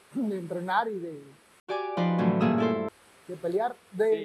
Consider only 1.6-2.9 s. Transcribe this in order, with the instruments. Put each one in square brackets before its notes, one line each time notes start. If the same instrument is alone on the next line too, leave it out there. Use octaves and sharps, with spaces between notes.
[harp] F#4 G4 D5 G#5 D6
F3 D#4 B4 C5 D5
A2 D3 E3 F#3 C#4
G2 A#2 A#3 G#4 D#6 E6
E4 A4 C5